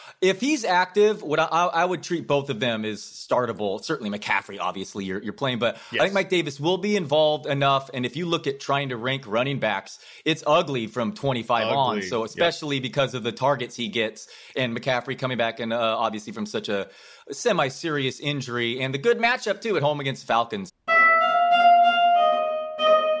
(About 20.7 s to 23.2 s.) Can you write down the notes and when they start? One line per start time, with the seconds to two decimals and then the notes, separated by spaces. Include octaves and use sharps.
20.88 E5
21.20 F5
21.51 F5
21.83 F5
22.15 D#5
22.78 D#5